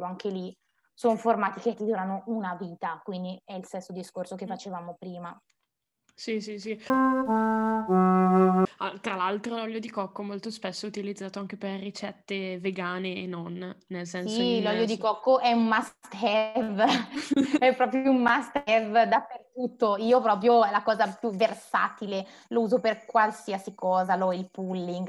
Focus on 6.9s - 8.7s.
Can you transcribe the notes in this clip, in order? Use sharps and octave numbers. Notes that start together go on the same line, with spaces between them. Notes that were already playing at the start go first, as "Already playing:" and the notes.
Already playing: C4
A3
F#3